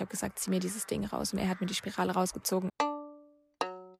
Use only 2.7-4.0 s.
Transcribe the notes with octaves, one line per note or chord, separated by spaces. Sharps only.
D4
F#3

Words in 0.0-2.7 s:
habe gesagt, zieh mir dieses Ding raus und er hat mir die Spirale rausgezogen